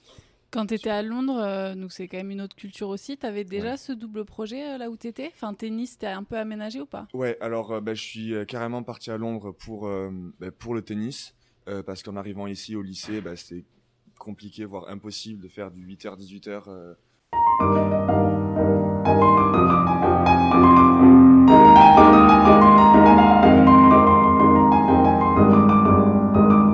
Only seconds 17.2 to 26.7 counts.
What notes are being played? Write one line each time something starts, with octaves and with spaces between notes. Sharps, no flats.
A#5
C6
G2 D#3 A#3 D#4 D6
D#5
D#5
G2 D#3 A#3 D#4 F5
G2 D#3 A#3 D#4
G2 D#3 A#3 D#4 G#5
C6
D6
F2 C3 F3 D#6
D6
G#5
F2 C3 F3 G5
G#5
F2 C3 F3 D6
C6
D6
F2 C3 F3
D#2 D#3 G#3 D#4 A#5
A#5
G5
G#5
D#2 D#3 G#3 D#4 D6
D#6
G#5
D#2 D#3 G#3 D#4 D6
C6
A#5
D#2 D#3 G#3 D#4 A#5
G#5
F5
F5
F2 D#3 G#3 C4 D#4 F5
C6
C6
F2 D#3 G#3 C4 D#4 D6
C6
C6
F2 D#3 G#3 C4 D#4 C6
A#5
G#5
F2 D#3 G#3 C4 D#4 G5
G#5
C6
G#1 G2 D#3 G#3 D#6
D6
D6
G#1 G2 D#3 G#3 D6
G#1 G2 D#3 G#3 D#6
D6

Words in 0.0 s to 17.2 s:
Quand tu étais à Londres, donc c'est quand même une autre culture aussi, tu avais déjà ce double projet là où tu étais Enfin, tennis, t'es un peu aménagé ou pas? Ouais, alors bah, je suis carrément parti à Londres pour, bah, pour le tennis, parce qu'en arrivant ici au lycée, bah, c'était compliqué, voire impossible de faire du 8h-18h